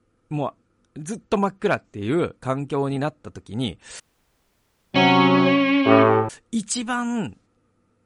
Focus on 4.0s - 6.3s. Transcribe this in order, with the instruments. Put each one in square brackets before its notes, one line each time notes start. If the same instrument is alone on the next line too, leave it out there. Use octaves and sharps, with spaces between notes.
[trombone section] C3 F#3 [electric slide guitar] C#4
[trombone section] A2 G4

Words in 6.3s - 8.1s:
一番、